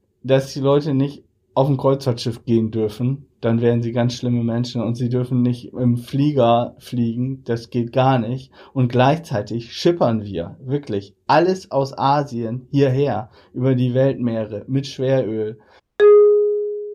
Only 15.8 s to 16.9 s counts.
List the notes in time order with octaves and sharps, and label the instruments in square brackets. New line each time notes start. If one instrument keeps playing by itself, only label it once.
[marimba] G#4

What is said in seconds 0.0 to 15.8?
dass die Leute nicht auf ein Kreuzfahrtschiff gehen dürfen, dann wären sie ganz schlimme Menschen und sie dürfen nicht im Flieger fliegen, das geht gar nicht. Und gleichzeitig schippern wir wirklich alles aus Asien hierher über die Weltmeere mit Schweröl.